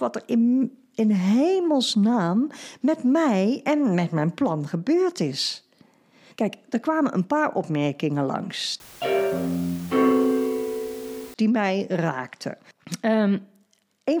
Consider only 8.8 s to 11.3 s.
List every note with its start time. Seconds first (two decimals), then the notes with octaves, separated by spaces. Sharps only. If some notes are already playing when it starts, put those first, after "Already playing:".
9.02 G4 A#4 C#5 D5 E5 F5
9.32 F2
9.91 B3 C4 F#4 G#4 A4 C5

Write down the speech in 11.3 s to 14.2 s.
die mij raakten. Um, een